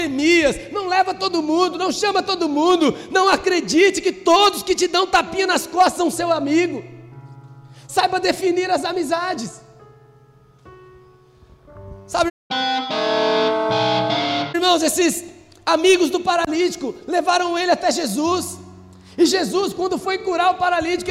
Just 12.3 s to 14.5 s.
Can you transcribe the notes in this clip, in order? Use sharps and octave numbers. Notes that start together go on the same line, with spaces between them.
C4 B4 G5
A3 D#4 A4 D#5
B1 G#5
D3 F5